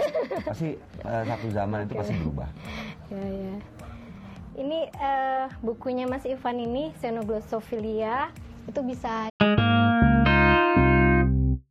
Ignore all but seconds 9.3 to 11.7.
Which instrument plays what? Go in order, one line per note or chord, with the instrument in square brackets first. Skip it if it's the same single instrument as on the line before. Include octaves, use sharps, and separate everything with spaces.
[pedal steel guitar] G#3
[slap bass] G#2 [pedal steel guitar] A#3
[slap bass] C#2
[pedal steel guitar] D#4 F4 C5
[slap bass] C2 G3 C4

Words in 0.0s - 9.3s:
pasti uh, satu zaman itu pasti berubah. Ya ya. Ini uh, bukunya Mas Ivan ini Xenoglosophilia itu bisa